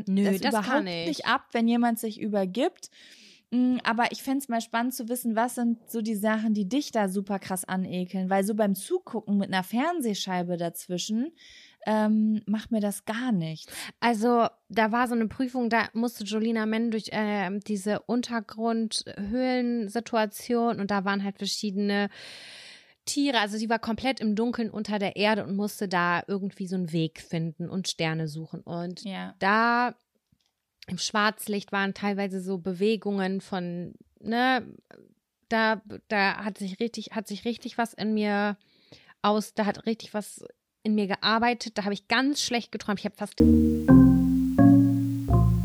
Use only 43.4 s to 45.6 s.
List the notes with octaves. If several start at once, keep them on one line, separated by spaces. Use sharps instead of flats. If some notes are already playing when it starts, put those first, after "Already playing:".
Already playing: D#2 D#3 A#3 D#4 A#4
C2 C3 F3 C4
A#2 F#3 C#4
C2 A#2 F3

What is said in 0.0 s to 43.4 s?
Nö, das, das überhaupt kann ich. nicht ab, wenn jemand sich übergibt. Mm, Aber ich fänd's mal spannend zu wissen, was sind so die Sachen, die dich da super krass anekeln. Weil so beim Zugucken mit einer Fernsehscheibe dazwischen ähm, macht mir das gar nichts. Also da war so eine Prüfung, da musste Jolina Men durch ähm, diese Untergrundhöhlensituation und da waren halt verschiedene Tiere. Also sie war komplett im Dunkeln unter der Erde und musste da irgendwie so einen Weg finden und Sterne suchen. Und Ja. da im Schwarzlicht waren teilweise so Bewegungen von, ne, da, da hat sich richtig, hat sich richtig was in mir aus, da hat richtig was in mir gearbeitet. Da habe ich ganz schlecht geträumt. Ich habe fast